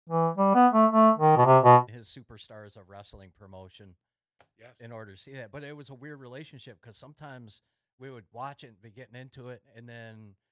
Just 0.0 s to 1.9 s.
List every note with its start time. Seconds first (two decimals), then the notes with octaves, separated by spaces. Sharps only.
0.10 E3
0.37 G3
0.55 B3
0.73 A3
0.91 A3
1.19 D#3
1.37 B2
1.46 C3
1.63 B2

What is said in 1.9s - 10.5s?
his Superstars of Wrestling promotion Yes. in order to see that. But it was a weird relationship because sometimes we would watch it and be getting into it, and then